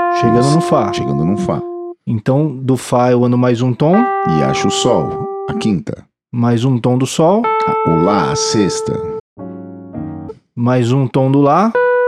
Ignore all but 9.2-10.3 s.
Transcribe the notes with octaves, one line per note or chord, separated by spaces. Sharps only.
G#2 F#3 C#4 F4
F#2 D#3 A#3 D#4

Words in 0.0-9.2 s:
chegando no Fá. Chegando no Fá. Então do Fá eu ando mais um tom, E acha o Sol. A quinta. mais um tom do Sol, O Lá, a sexta.